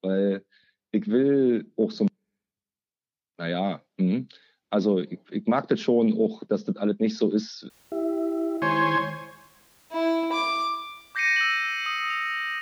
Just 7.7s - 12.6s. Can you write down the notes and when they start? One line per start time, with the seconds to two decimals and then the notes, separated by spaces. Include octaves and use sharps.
7.92 E4 G4 E5
8.62 D#3 G#3 E4 C5 C#5 G#5
9.92 E4
10.32 D6
11.15 D6 G6 A#6 C7 C#7 D#7
11.36 E6 F#7
11.86 D#6
12.10 F7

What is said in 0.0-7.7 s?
Weil ich will auch so, naja, hm, also ich, ich mag das schon auch, dass das alles nicht so ist.